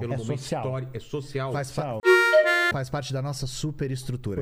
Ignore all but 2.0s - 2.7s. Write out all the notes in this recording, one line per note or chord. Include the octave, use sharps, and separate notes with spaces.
F#4 A#4
D#5
F4